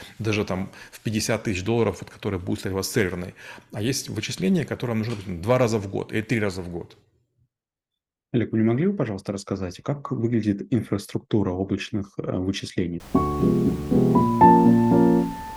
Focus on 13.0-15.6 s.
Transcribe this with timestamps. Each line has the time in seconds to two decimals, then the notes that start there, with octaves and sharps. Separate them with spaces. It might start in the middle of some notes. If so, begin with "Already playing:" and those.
13.14 D2 C#6
13.39 C3 F3 G#3 B3
13.66 D2
13.91 C3 F3 G#3 B3
14.15 A#2 B5
14.41 F3 A#3 C#4 A5
14.65 A#2
14.91 F3 A#3 C#4